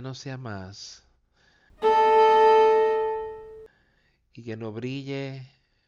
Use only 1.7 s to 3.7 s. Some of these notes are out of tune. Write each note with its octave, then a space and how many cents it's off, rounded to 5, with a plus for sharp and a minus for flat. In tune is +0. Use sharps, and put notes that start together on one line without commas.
A4 +0 D#5 -10